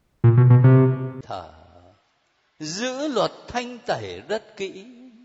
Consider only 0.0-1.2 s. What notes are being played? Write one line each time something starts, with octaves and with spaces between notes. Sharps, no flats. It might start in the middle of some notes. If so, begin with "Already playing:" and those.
A#2
B2
B2
C3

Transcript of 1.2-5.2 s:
thờ. Giữ luật thanh tẩy rất kỹ.